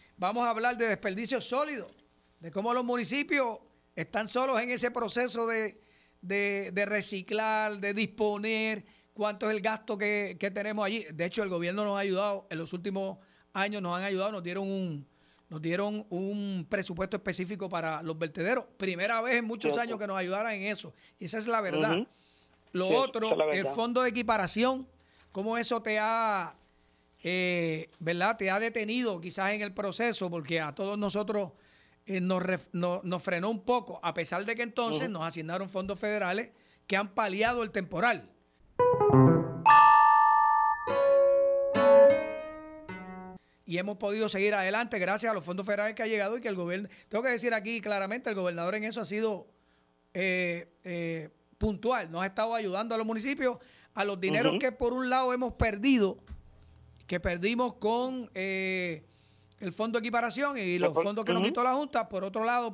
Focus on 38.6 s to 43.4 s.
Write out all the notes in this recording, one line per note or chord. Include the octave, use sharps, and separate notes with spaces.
B4
G#4
C3
E3
A5 A#5 D6 A6
C#4 F4 B4
A3 B3 C#4
D#4
F#3